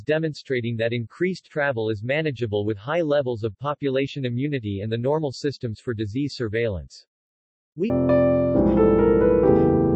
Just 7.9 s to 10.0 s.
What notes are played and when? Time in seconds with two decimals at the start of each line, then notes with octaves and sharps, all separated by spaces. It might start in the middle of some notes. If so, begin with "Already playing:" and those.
Already playing: F1 F2 C3 D5
8.09 D5
8.54 A#1 G#2 E3 G3 C4
8.77 A4
8.99 A#4
9.21 B4
9.43 F#1 E2 C#3 E3 A3 G4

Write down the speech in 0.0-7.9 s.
demonstrating that increased travel is manageable with high levels of population immunity and the normal systems for disease surveillance. We